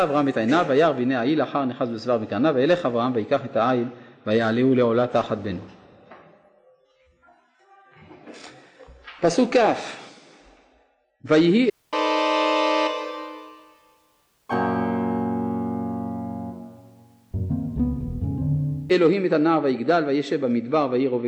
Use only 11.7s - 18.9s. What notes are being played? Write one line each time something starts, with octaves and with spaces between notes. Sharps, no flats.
D#4 A4 B4 C5 D5
F#2 A#2 G5 C#6
F#2 A#2
D#3 A#3 C4
C#2 A3 B3
E1
F2 G#2 C#3
D3 C4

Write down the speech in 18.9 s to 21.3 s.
אלוהים את הנער ויגדל וישב במדבר ויהי רובה